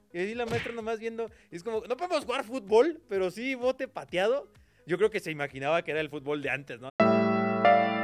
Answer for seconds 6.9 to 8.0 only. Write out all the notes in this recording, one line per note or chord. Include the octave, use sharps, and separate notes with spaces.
A2 G3 E5
D5 F5